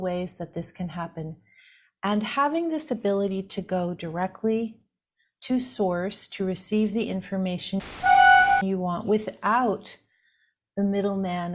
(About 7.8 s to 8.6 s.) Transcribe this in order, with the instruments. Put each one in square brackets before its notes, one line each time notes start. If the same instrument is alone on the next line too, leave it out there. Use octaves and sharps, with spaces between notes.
[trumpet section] F#5 [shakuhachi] G5